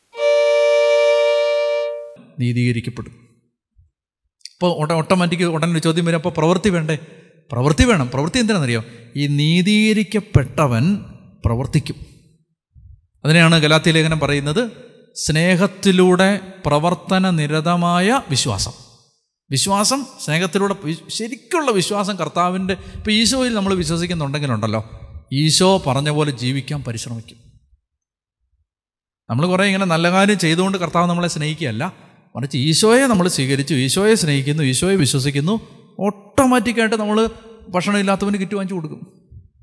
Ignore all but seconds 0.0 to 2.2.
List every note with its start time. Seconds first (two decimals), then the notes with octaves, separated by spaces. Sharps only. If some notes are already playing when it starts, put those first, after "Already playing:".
0.16 A#4 D5